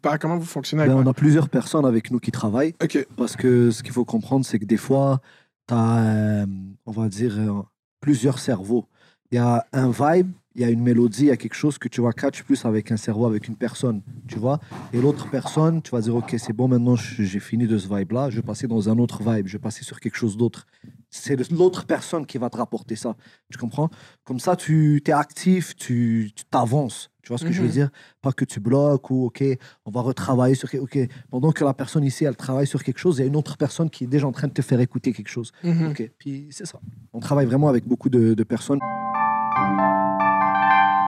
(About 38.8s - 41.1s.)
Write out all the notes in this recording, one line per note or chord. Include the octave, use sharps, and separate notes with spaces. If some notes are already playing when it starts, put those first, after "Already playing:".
Already playing: C3 A3 C4 D5 G5 C6
A5 D6
D6
C3 G3 D4 G5 C6
E5 A5
A5 D6
G5 C6
G5
A5
G5 C6